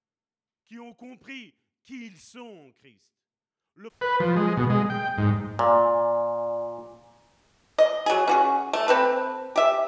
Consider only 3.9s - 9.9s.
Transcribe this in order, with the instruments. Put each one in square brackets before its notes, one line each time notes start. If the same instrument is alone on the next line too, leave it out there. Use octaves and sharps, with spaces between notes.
[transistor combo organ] B4
F3
G#3
B2
G#3
G5
G#2
[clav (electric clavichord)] A#2 [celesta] D5 [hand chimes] G#5
[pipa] D#5
F#3 G#4
C#4 F#4 G#4
A3
C4 A4 B4
G4 E5